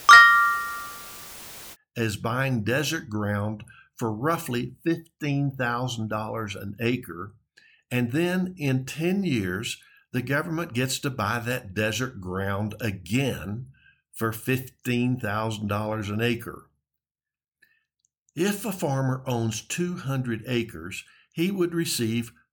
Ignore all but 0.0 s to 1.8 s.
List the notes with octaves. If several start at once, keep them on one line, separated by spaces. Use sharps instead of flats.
D6 F6 A#6